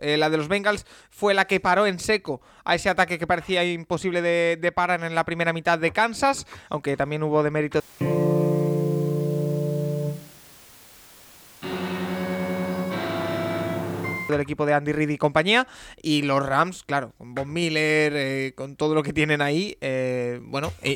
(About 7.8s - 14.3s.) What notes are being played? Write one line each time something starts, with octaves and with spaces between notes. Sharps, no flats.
D3 F3
F2 F#3
C#5
E2 G#2 F3 E4
C6